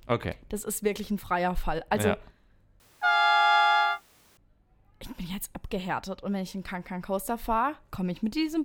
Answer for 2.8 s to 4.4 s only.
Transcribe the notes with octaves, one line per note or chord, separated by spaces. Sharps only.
G4 F5 G#5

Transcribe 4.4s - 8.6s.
ich bin jetzt abgehärtet und wenn ich einen Kankan Coaster fahre, komme ich mit diesem